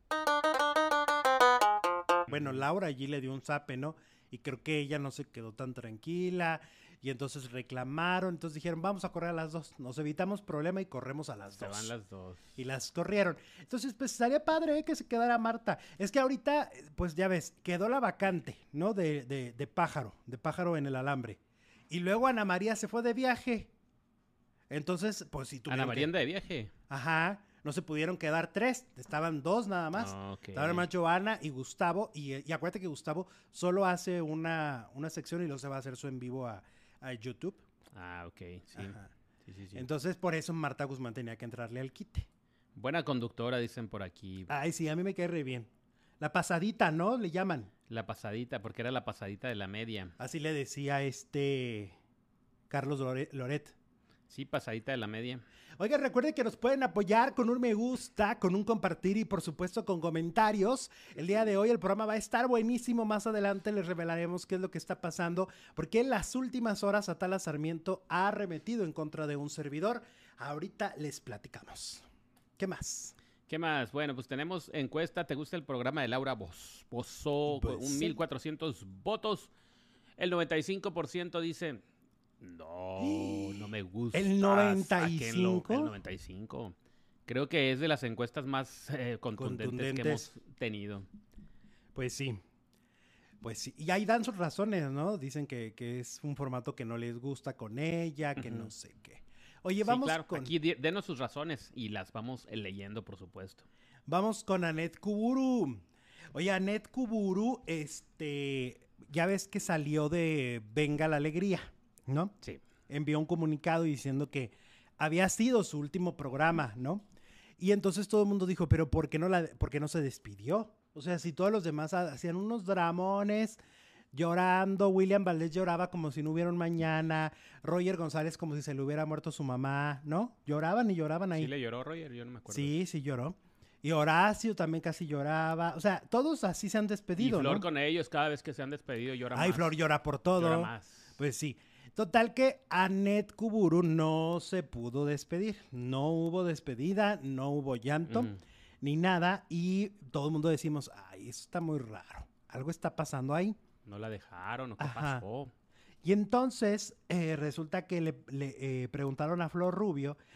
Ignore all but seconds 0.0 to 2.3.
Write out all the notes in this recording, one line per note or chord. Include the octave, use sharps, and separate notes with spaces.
D#4
D4
D#4
C4
D4
D#4
D4
D4
C4
B3
G#3
F3
F3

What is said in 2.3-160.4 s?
Bueno, Laura allí le dio un zape, ¿no? Y creo que ella no se quedó tan tranquila. Y entonces reclamaron. Entonces dijeron, vamos a correr a las dos. Nos evitamos problema y corremos a las Se dos. van las dos. Y las corrieron. Entonces, pues estaría padre ¿eh? que se quedara Marta. Es que ahorita, pues ya ves, quedó la vacante, ¿no? De, de, de pájaro, de pájaro en el alambre. Y luego Ana María se fue de viaje. Entonces, pues si tú. Ana María anda de viaje. Ajá. No se pudieron quedar tres, estaban dos nada más. Ah, ok. Estaban más Giovanna y Gustavo. Y, y acuérdate que Gustavo solo hace una, una sección y luego se va a hacer su en vivo a, a YouTube. Ah, ok, sí. Sí, sí, sí. Entonces, por eso Marta Guzmán tenía que entrarle al quite. Buena conductora, dicen por aquí. Ay, sí, a mí me cae re bien. La pasadita, ¿no? Le llaman. La pasadita, porque era la pasadita de la media. Así le decía este Carlos Lore- Loret. Sí, pasadita de la media. Oiga, recuerden que nos pueden apoyar con un me gusta, con un compartir y por supuesto con comentarios. El día de hoy el programa va a estar buenísimo. Más adelante les revelaremos qué es lo que está pasando, porque en las últimas horas Atala Sarmiento ha arremetido en contra de un servidor. Ahorita les platicamos. ¿Qué más? ¿Qué más? Bueno, pues tenemos encuesta. ¿Te gusta el programa de Laura Boz? Bozó Pues un sí. 1400 votos. El 95% dice, no, no me gusta. ¿El 95? El 95. Creo que es de las encuestas más eh, contundentes, que hemos tenido. Pues sí. Pues sí. Y ahí dan sus razones, ¿no? Dicen que, que es un formato que no les gusta con ella, que no sé qué. Oye, Sí, vamos claro. con... Aquí denos sus razones y las vamos eh, leyendo, por supuesto. Vamos con Anet Kuburu. Oye, Anet Kuburu, este, ya ves que salió de Venga la Alegría, ¿no? Sí. Envió un comunicado diciendo que había sido su último programa, ¿no? Y entonces todo el mundo dijo, pero ¿por qué no, la, por qué no se despidió? O sea, si todos los demás ha- hacían unos dramones, llorando, William Valdés lloraba como si no hubiera un mañana, Roger González como si se le hubiera muerto su mamá, ¿no? Lloraban y lloraban ahí. ¿Sí le lloró Roger? Yo no me acuerdo. Sí, sí lloró. Y Horacio también casi lloraba. O sea, todos así se han Y despedido, Flor ¿no? con ellos, cada vez que se han despedido, llora Ay, más. Flor llora por todo. Llora más. Pues sí. Total que Anet Kuburu no se pudo despedir. No hubo despedida, no hubo llanto, ni nada. Y todo el mundo decimos, ay, eso está muy raro. Algo está pasando ahí. No la dejaron, ¿o qué Ajá. pasó? Y entonces eh, resulta que le, le, eh, preguntaron a Flor Rubio,